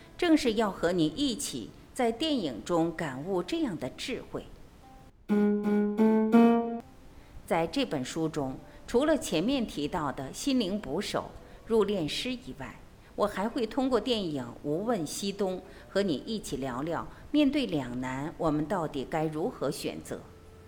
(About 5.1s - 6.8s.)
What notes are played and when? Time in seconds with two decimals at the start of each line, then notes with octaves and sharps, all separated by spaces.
5.29 G#3
5.64 G#3
5.98 A3
6.33 A#3